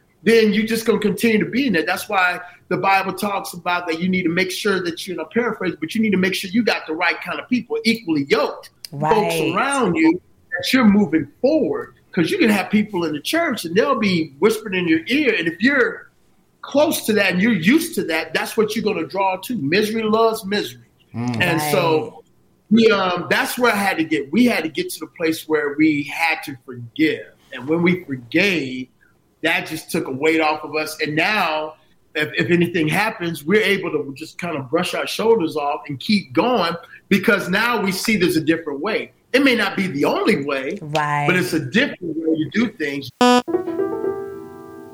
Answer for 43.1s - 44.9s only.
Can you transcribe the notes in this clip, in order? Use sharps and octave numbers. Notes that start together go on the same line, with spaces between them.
B3
E4
F#4
E4
G4
A4
G4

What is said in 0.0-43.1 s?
then you're just going to continue to be in there. That's why the Bible talks about that you need to make sure that you're not paraphrase, but you need to make sure you got the right kind of people, equally yoked folks around you that you're moving forward. Because you can have people in the church and they'll be whispering in your ear, and if you're close to that and you're used to that, that's what you're going to draw to. Misery loves misery. Mm. And so we um that's where I had to get we had to get to the place where we had to forgive. And when we forgave, that just took a weight off of us. And now if, if anything happens, we're able to just kind of brush our shoulders off and keep going because now we see there's a different way. It may not be the only way, Right. but it's a different way to do things.